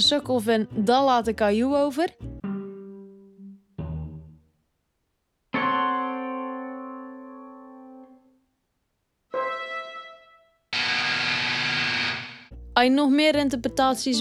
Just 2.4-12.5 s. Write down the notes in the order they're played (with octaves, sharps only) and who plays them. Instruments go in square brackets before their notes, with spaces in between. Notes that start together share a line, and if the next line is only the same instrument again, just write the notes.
[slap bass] G3
D#2
[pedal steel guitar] C4 A4 C#5 F#5 C6
[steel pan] C5 [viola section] E5
[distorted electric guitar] B2 A#3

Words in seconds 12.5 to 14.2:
Als je nog meer interpretaties